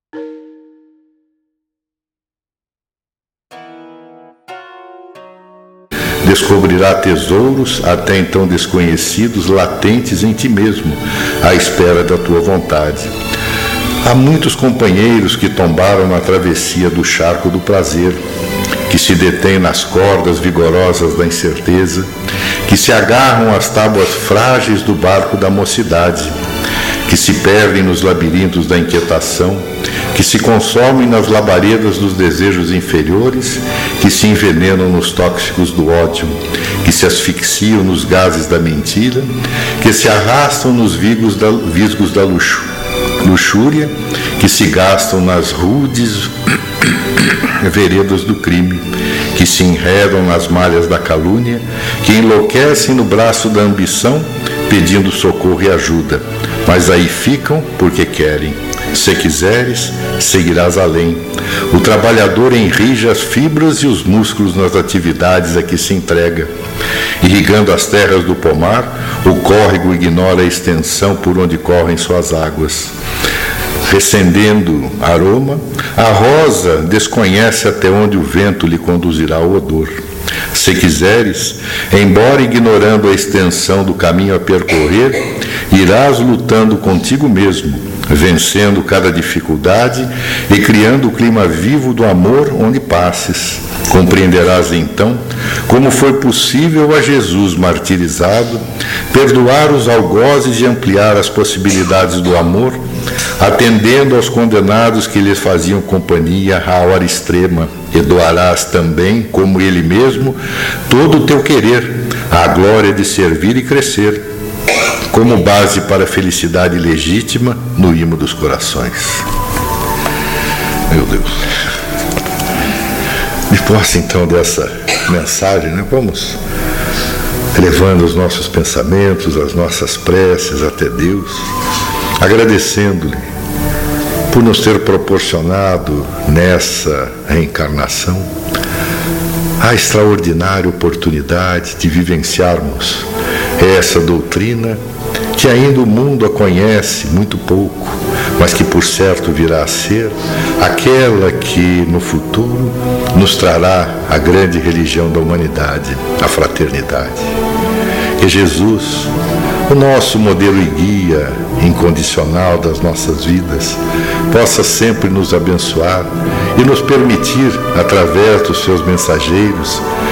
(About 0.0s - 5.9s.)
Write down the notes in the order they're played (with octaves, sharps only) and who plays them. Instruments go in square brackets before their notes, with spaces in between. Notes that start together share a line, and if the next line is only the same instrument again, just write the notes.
[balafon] D#4 A#4 C#5
[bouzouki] D#3 E3 B3 E4
F4 F#4 A#4 C#5
F#3 D#4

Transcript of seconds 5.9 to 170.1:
Descobrirá tesouros até então desconhecidos, latentes em ti mesmo, à espera da tua vontade. Há muitos companheiros que tombaram na travessia do charco do prazer, que se detêm nas cordas vigorosas da incerteza, que se agarram às tábuas frágeis do barco da mocidade, que se perdem nos labirintos da inquietação, que se consomem nas labaredas dos desejos inferiores, que se envenenam nos tóxicos do ódio, que se asfixiam nos gases da mentira, que se arrastam nos vigos da, visgos da luxúria luxúria que se gastam nas rudes veredas do crime, que se enredam nas malhas da calúnia, que enlouquecem no braço da ambição, pedindo socorro e ajuda, mas aí ficam porque querem. Se quiseres, seguirás além. O trabalhador enrige as fibras e os músculos nas atividades a que se entrega. Irrigando as terras do pomar, o córrego ignora a extensão por onde correm suas águas. Recendendo aroma, a rosa desconhece até onde o vento lhe conduzirá o odor. Se quiseres, embora ignorando a extensão do caminho a percorrer, irás lutando contigo mesmo, vencendo cada dificuldade e criando o clima vivo do amor onde passes. Compreenderás então como foi possível a Jesus martirizado perdoar os algozes e ampliar as possibilidades do amor, atendendo aos condenados que lhes faziam companhia à hora extrema, e doarás também, como ele mesmo, todo o teu querer, à glória de servir e crescer, como base para a felicidade legítima no imo dos corações. Meu Deus. De posse então dessa mensagem, né? vamos levando os nossos pensamentos, as nossas preces até Deus, agradecendo-lhe por nos ter proporcionado nessa reencarnação a extraordinária oportunidade de vivenciarmos essa doutrina que ainda o mundo a conhece muito pouco, mas que por certo virá a ser aquela que no futuro nos trará a grande religião da humanidade, a fraternidade. Que Jesus, o nosso modelo e guia incondicional das nossas vidas, possa sempre nos abençoar e nos permitir, através dos seus mensageiros,